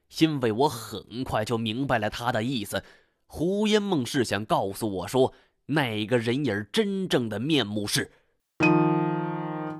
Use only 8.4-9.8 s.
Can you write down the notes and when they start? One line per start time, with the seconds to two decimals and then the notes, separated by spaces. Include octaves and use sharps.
8.60 D#3 F3 D#7